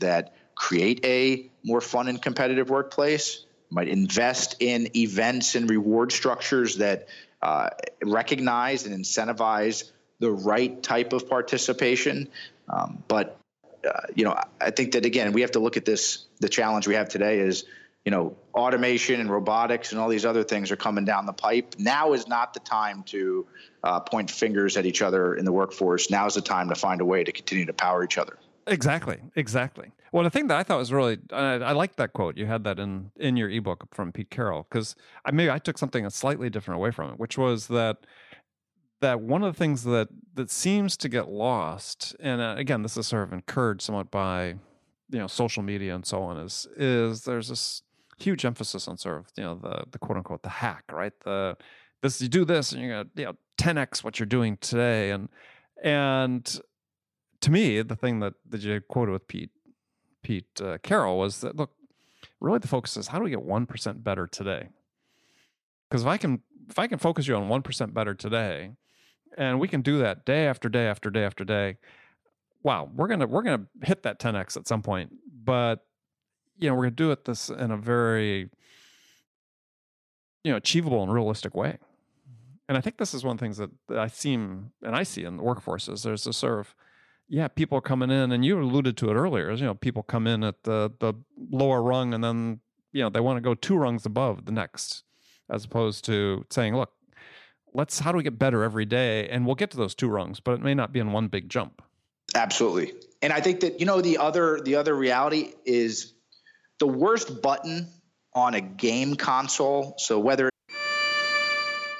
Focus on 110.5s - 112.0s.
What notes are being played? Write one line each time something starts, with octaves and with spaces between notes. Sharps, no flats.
D5 D7